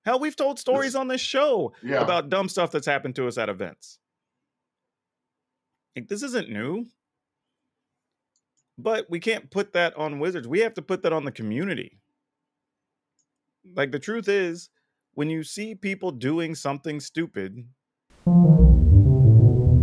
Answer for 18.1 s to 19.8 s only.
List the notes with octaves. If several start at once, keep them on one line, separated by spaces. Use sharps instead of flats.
F3
D#3
B1
D#2
G2
C3
A2
B2
B2
E2